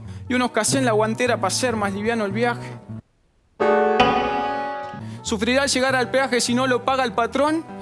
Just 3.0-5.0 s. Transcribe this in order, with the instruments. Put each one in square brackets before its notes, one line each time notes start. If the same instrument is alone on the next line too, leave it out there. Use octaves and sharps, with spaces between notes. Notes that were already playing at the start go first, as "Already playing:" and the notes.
[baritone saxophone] A3 [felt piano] F#4 G#4 D5
[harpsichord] B3 [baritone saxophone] C#4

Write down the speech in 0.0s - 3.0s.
Y unos casé en la guantera para hacer más liviano el viaje.